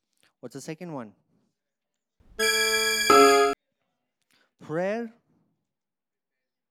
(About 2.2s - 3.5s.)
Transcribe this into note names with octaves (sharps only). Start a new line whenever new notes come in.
A3 G#6 D7
C#4 G#4 F5 E6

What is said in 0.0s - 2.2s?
What's the second one?